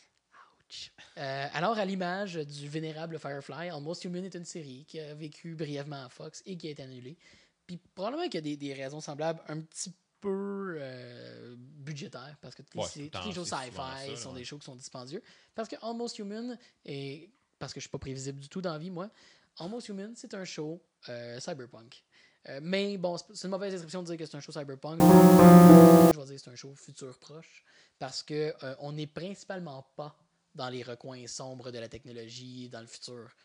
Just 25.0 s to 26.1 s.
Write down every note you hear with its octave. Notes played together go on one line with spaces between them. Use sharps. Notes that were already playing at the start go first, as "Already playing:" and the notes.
Already playing: D#3 F3
F#3
F3
E3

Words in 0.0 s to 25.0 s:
Ouch. Euh, alors, à l'image du vénérable Firefly, Almost Human est une série qui a vécu brièvement à Fox et qui a été annulée. Puis probablement qu'il y a des, des raisons semblables un petit peu euh, budgétaires, parce que toutes les, shows sci-fi sont ouais. des shows qui sont dispendieux. Parce que Almost Human, et parce que je suis pas prévisible du tout dans la vie, moi, Almost Human, c'est un show euh, cyberpunk. Euh, mais bon, c'est une mauvaise description de dire que c'est un show cyberpunk.